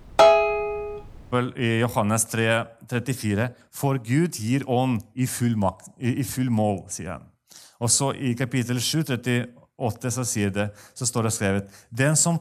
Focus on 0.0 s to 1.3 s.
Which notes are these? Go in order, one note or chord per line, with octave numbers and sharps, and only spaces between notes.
G#4 E5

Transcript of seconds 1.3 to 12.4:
i Johannes 3, 34 For Gud gir ånd i full, makt, i full mål, sier han. Og så i kapittel 7, 38, så, sier det, så står det skrevet Den som